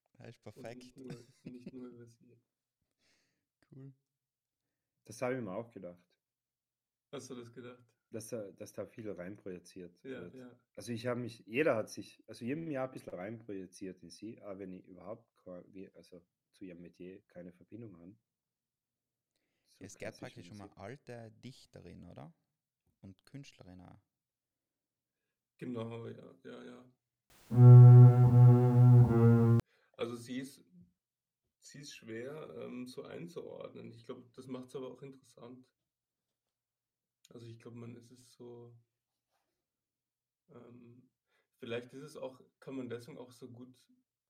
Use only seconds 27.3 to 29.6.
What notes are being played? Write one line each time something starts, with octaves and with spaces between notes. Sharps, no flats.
B2
B2
A#2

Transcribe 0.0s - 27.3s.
Das ist perfekt. nicht nur, nicht nur über sie. Cool. Das habe ich mir auch gedacht. Hast du das gedacht? Dass da, dass da viel reinprojiziert Ja, wird. ja. Also ich habe mich, jeder hat sich, also jedem Jahr ein bisschen reinprojiziert in sie, aber wenn ich überhaupt also zu ihrem Metier keine Verbindung habe. So es geht klassisch praktisch um Musik. eine alte Dichterin, oder? Und Künstlerin auch. Genau, ja, ja, ja.